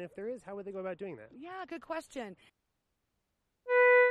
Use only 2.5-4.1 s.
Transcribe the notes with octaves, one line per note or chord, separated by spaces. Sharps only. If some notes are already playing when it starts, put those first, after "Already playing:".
B4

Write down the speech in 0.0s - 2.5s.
if there is, how would they go about doing that? Yeah, good question.